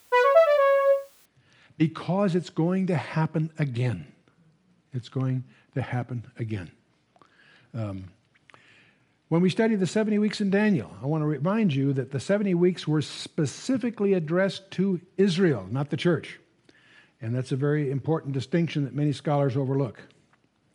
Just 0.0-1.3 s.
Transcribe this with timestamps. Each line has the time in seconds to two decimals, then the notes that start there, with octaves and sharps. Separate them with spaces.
0.12 B4
0.23 C#5
0.35 E5
0.46 D5
0.57 C#5